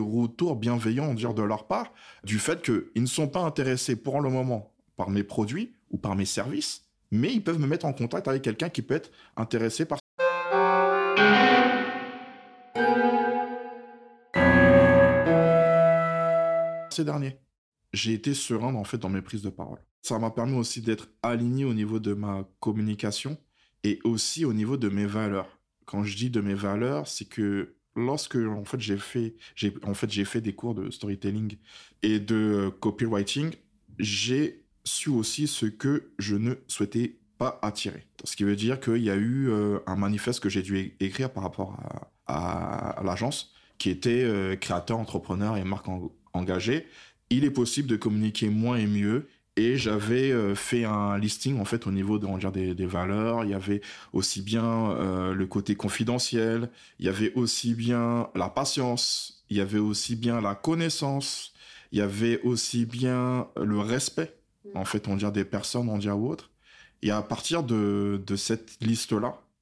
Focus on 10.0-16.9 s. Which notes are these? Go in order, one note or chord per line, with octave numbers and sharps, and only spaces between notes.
F3 C5
F#3 G4
F4
C#3 G#3 G5
B3 C4 F#4
A#3 B3 G#4 F#5 G#5 G6
B1 F2 C#5 B6
E3 E5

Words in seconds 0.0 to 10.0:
retours bienveillants, en dire, de leur part, du fait qu'ils ne sont pas intéressés pour le moment par mes produits ou par mes services, mais ils peuvent me mettre en contact avec quelqu'un qui peut être intéressé par